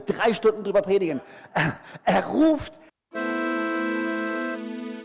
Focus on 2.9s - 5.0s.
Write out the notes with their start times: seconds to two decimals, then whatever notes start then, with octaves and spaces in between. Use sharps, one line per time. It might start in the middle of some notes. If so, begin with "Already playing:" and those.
3.15 A3 B3 E4 C5 E5